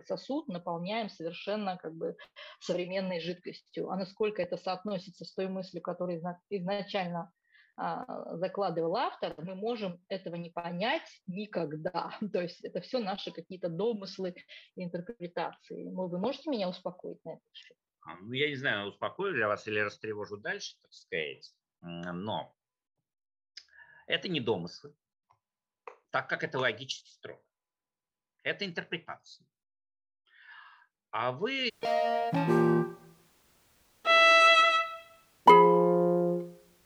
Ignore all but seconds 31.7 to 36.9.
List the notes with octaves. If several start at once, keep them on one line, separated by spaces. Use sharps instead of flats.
A#4 D#5 F5
E3 C#4 G5 A5
A#2 G4
E5
F3 G#4 B5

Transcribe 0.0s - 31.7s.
сосуд наполняем совершенно как бы современной жидкостью. А насколько это соотносится с той мыслью, которую изначально а, закладывал автор, мы можем этого не понять никогда. То есть это все наши какие-то домыслы и интерпретации. Вы можете меня успокоить на это? А, ну, я не знаю, успокою для вас или растревожу дальше, так сказать, но это не домыслы, так как это логически строго. Это интерпретация. А вы